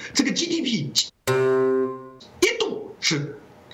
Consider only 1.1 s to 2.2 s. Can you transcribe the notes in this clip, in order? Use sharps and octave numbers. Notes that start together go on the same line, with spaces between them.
C3